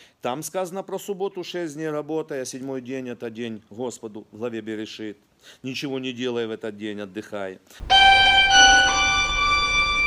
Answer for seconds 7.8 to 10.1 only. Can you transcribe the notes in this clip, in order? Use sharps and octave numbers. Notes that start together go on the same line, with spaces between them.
G5
F#6
D6
D6